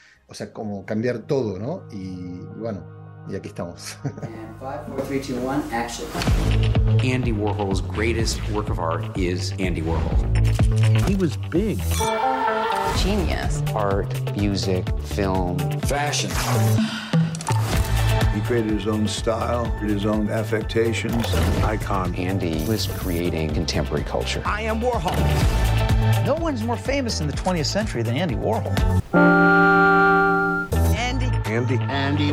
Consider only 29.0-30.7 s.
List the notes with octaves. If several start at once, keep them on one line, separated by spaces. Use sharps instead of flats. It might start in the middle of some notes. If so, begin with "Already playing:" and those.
F3 D4 G4 F6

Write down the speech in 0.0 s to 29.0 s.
O sea, como cambiar todo, ¿no? Y, bueno, y aquí estamos. Andy Warhol's greatest work of art is Andy Warhol. He was big. Genius. Art, music, film, fashion. He created his own style, his own affectations. Icon. Andy was creating contemporary culture. I am Warhol. No one's more famous in the 20th century than Andy Warhol.